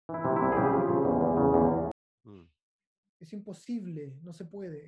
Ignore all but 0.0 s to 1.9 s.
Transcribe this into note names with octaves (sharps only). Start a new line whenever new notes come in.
E3
E4
C3
C2 E4
G#4
C#3 G4
F3
C#3
E2
E2
C#3
E2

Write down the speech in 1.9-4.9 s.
Mm, es imposible, no se puede.